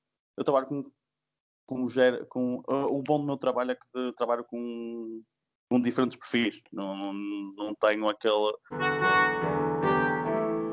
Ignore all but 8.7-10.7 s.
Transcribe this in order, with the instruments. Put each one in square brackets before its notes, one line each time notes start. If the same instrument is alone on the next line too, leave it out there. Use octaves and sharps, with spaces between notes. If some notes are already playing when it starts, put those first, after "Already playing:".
Already playing: [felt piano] E2 D3 F#3 B3 D4
[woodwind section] F#4
[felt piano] E2 D3 F#3 B3 D4 [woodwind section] F#4
[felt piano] E2 D3 F#3 B3 D4
[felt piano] E2 D3 F#3 B3 D4 [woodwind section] G4
[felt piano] E3 A3 E4 G4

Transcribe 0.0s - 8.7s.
eu trabalho com. com, com o bom do meu trabalho é que trabalho com com diferentes perfis. Não, não tenho aquele